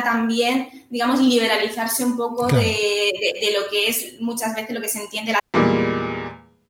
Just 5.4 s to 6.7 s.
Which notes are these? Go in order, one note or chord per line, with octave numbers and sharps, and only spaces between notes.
E2 A#2 G3 G#3 A#3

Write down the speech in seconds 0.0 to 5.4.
también, digamos, liberalizarse un poco de, lo que es muchas veces lo que se entiende la